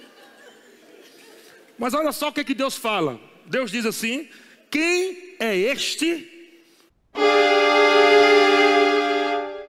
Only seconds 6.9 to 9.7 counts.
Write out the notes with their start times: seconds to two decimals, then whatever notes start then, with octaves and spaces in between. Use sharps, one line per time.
7.18 D4 G4 G#4 F5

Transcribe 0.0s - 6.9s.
Mas olha só o que, é que Deus fala. Deus diz assim: Quem é este?